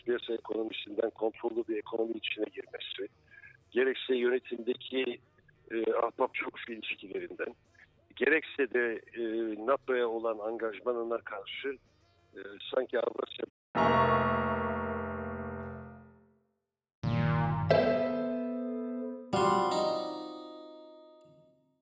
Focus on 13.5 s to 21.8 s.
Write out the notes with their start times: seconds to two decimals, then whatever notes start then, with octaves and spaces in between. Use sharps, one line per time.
13.75 F1 A#3 E5 A#5 C#6
17.03 G1 A#2 D#3
17.71 B3 A4 C5 E5
19.33 G3 C4 F4 F#4 C6
19.71 D#4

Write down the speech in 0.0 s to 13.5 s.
piyasa ekonomisinden kontrollü bir ekonomi içine girmesi, gerekse yönetimdeki e, ahbap çavuş ilişkilerinden, gerekse de e, NATO'ya olan angajmanına karşı e, sanki Avrasya